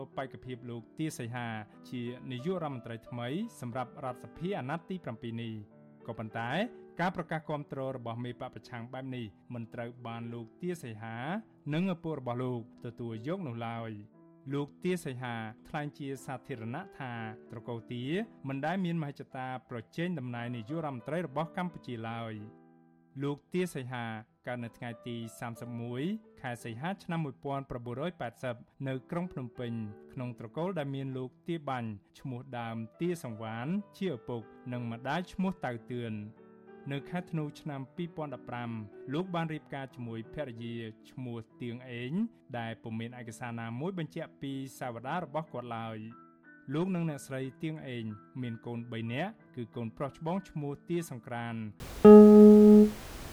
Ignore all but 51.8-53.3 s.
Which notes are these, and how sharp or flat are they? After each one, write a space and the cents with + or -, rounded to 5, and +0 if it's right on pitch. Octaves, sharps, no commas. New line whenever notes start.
G#3 +30 G#4 +20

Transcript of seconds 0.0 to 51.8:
បេក្ខភាពលោកទាសីហាជានាយករដ្ឋមន្ត្រីថ្មី សម្រាប់រដ្ឋសភាអាណត្តិទី7នេះ ក៏ប៉ុន្តែការប្រកាសគាំទ្ររបស់មេបពប្រឆាំងបែបនេះមិនត្រូវបានលោកទាសីហានិងឪពុករបស់លោកទទួលយកនោះឡើយលោកទាសីហាថ្លែងជាសាធារណៈថាត្រកូលទាមិនដែលមានមហិច្ឆតាប្រជែងតំណែងនាយករដ្ឋមន្ត្រីរបស់កម្ពុជាឡើយលោកទាសីហាកើតនៅថ្ងៃទី 31ខែសីហាឆ្នាំ 1980នៅក្រុងភ្នំពេញ ក្នុងត្រកូលដែលមានលោកទាបាញ់ឈ្មោះដើមទាសង្វានជាឪពុកនិងម្ដាយឈ្មោះតៅតឿននៅខែធ្នូឆ្នាំ 2015លោកបានរៀបការជាមួយភរិយា ឈ្មោះទៀងអេងដែលពុំមានឯកសារណាមួយបញ្ជាក់ពីសាវតារបស់គាត់ឡើយលោកនិងអ្នកស្រីទៀងអេង មានកូន3នាក់គឺកូនប្រុសច្បងឈ្មោះទាសង្ក្រាន